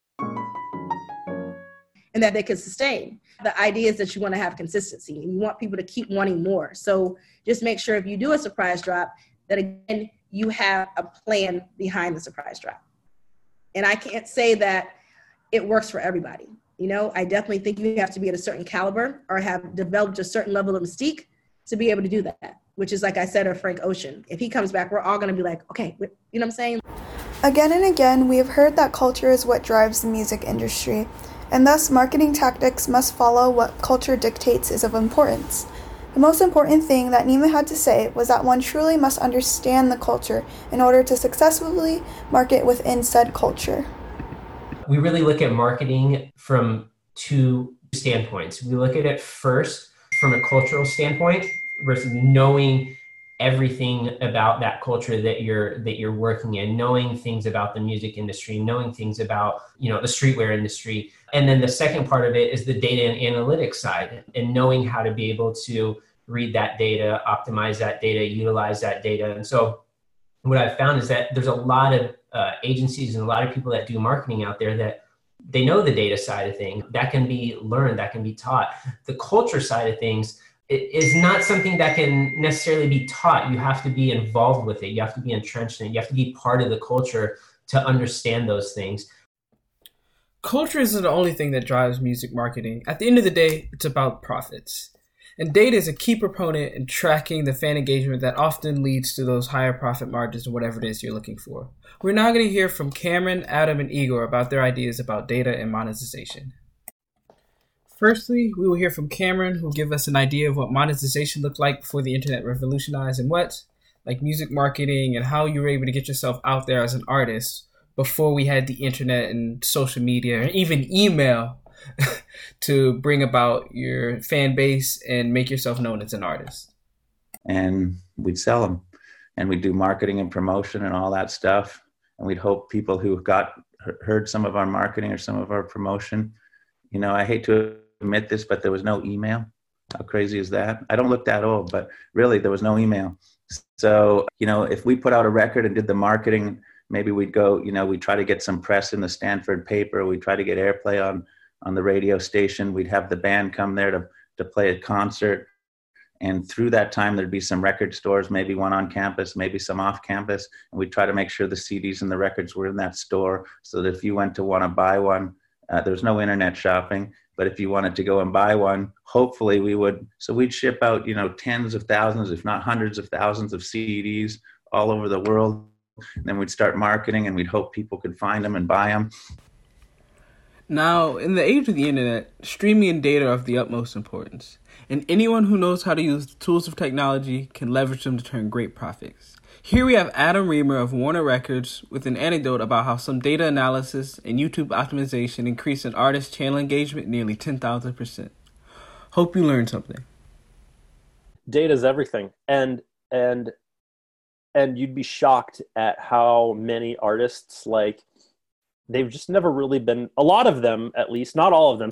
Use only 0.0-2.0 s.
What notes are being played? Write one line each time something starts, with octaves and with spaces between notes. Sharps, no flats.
A#2 G#3 C#4 C#6
B5
B5
F2 D#3 F#3 C#4 B5
A#5
G#5
F#2 F3 A#3 C#4 C#5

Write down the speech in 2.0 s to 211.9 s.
And that they can sustain. The idea is that you want to have consistency and you want people to keep wanting more. So just make sure if you do a surprise drop that again you have a plan behind the surprise drop. And i can't say that it works for everybody you know? I definitely think you have to be at a certain caliber or have developed a certain level of mystique to be able to do that which is like i said of frank ocean. If he comes back we're all going to be like okay you know what i'm saying Again and again, we have heard that culture is what drives the music industry, and thus marketing tactics must follow what culture dictates is of importance. The most important thing that Nima had to say was that one truly must understand the culture in order to successfully market within said culture. We really look at marketing from two standpoints. We look at it first from a cultural standpoint versus knowing everything about that culture that you're that you're working in knowing things about the music industry knowing things about you know the streetwear industry. And then the second part of it is the data and analytics side and knowing how to be able to read that data optimize that data utilize that data. And so what i've found is that there's a lot of uh, agencies and a lot of people that do marketing out there that they know the data side of things. That can be learned that can be taught. The culture side of things is not something that can necessarily be taught. You have to be involved with it. You have to be entrenched in it. You have to be part of the culture to understand those things. Culture isn't the only thing that drives music marketing. At the end of the day, it's about profits. And data is a key proponent in tracking the fan engagement that often leads to those higher profit margins or whatever it is you're looking for. We're now going to hear from Cameron, Adam, and Igor about their ideas about data and monetization. Firstly, we will hear from Cameron, who will give us an idea of what monetization looked like before the internet revolutionized and what, like music marketing and how you were able to get yourself out there as an artist before we had the internet and social media and even email to bring about your fan base and make yourself known as an artist. And we'd sell them and we'd do marketing and promotion and all that stuff. And we'd hope people who got heard some of our marketing or some of our promotion. You know, I hate to admit this, but there was no email. How crazy is that? I don't look that old, but really there was no email. So, you know, if we put out a record and did the marketing, maybe we'd go, you know, we'd try to get some press in the Stanford paper. We'd try to get airplay on, on the radio station. We'd have the band come there to, to play a concert. And through that time, there'd be some record stores, maybe one on campus, maybe some off campus. And we'd try to make sure the CDs and the records were in that store so that if you went to want to buy one, uh, no internet shopping. But if you wanted to go and buy one, hopefully we would. So we'd ship out, you know, tens of thousands, if not hundreds of thousands of CDs all over the world. And then we'd start marketing and we'd hope people could find them and buy them. Now, in the age of the internet, streaming and data are of the utmost importance, and anyone who knows how to use the tools of technology can leverage them to turn great profits. Here we have Adam Reamer of Warner Records with an anecdote about how some data analysis and YouTube optimization increased an artist's channel engagement nearly 10,000%. Hope you learned something. Data is everything. And, and, and you'd be shocked at how many artists like they've just never really been a lot of them at least not all of them